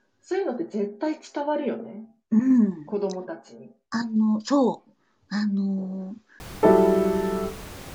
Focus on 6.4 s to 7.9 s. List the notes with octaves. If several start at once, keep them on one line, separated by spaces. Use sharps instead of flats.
F#3 G3 E4 G4 A4